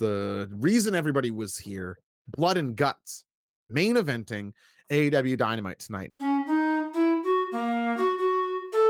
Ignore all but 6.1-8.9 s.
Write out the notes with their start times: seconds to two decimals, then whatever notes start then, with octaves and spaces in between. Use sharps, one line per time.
6.20 C#4
6.47 D#4
6.94 E4
7.23 F#4
7.52 A#3
7.97 F#4
8.18 F#4
8.73 A4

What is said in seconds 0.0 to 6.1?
The reason everybody was here, Blood and Guts, main eventing AEW Dynamite tonight.